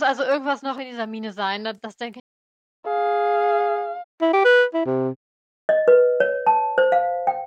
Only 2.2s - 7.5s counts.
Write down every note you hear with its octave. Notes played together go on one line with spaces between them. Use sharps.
G#4 F5
E4
G4
B4
E4
C3
D#5
B4
C#5
A5
C5
F5
G5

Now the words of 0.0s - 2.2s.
also irgendwas noch in dieser Mine sein. Das, das denke